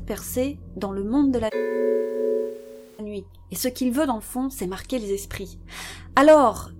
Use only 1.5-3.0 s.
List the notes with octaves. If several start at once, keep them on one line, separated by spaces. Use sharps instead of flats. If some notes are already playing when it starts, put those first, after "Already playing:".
B3 F#4 G#4 A4 C5 C#5